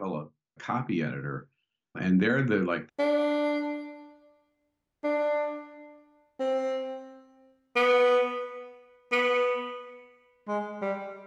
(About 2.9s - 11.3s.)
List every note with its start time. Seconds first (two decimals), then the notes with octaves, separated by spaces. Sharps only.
2.99 D4
5.04 D4
6.40 C4
7.76 B3
9.12 B3
10.48 G#3
10.82 G3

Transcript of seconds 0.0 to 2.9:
called a copy editor, and they're the like